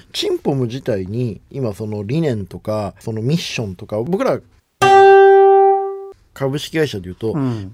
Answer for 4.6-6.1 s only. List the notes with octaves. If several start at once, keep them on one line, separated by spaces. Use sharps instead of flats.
G4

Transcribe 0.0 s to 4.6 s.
チンポム自体に今その理念とかそのミッションとか僕ら